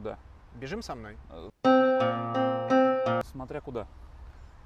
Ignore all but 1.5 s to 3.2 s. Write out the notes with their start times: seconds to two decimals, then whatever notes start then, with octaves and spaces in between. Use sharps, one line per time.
1.65 C4
2.00 A#2
2.35 C4
2.70 C4
3.06 A#2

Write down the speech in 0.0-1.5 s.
да. Бежим со мной? Э,